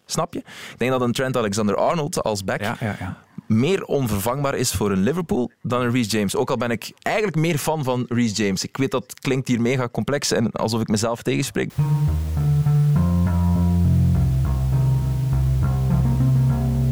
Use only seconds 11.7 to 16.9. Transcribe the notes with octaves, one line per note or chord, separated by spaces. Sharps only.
D3 D#3
D#2
D3
D3
F2 F3
F2
F2
C3
C2
C2
C3 D#3
C3
C2
C2
C2 F3
A#3
C3 C4
A#3
C2